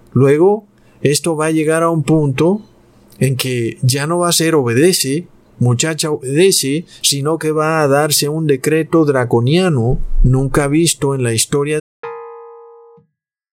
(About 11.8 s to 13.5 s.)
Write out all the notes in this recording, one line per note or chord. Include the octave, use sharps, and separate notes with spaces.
A#4 G#5 A5 B5 C6 D#6